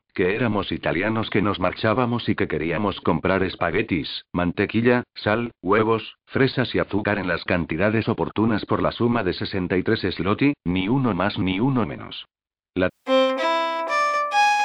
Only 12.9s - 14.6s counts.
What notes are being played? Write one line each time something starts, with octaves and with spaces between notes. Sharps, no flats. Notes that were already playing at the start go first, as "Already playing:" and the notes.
C4
E4
D5
G#5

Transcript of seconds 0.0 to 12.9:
que éramos italianos que nos marchábamos y que queríamos comprar espaguetis, mantequilla, sal, huevos, fresas y azúcar en las cantidades oportunas por la suma de 63 sloti, ni uno más ni uno menos. La